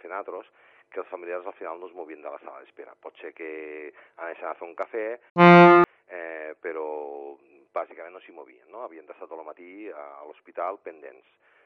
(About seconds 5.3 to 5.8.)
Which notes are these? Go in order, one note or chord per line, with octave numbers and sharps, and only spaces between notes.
F3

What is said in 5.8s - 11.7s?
eh, però bàsicament no s'hi movien, no? havien d'estar tot el matí a, a l'hospital pendents.